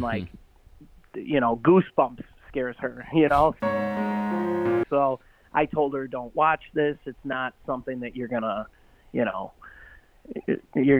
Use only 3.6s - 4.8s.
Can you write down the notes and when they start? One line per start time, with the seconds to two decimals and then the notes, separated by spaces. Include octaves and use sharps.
3.62 G#2 C#5
3.97 G#3
4.31 F3
4.65 A#2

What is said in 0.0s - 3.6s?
Mhm. like you know goosebumps scares her, you know.